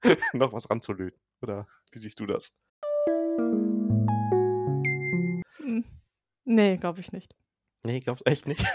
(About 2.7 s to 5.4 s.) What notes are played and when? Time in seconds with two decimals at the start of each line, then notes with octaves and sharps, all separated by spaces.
2.83 D5
3.07 E4
3.38 A#3
3.53 G#3
3.90 A2
4.08 G#5
4.32 F#4
4.67 C#3
4.85 C7
5.13 F3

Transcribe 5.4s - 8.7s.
Hm. Nee, glaube ich nicht. Nee, glaubst echt nicht?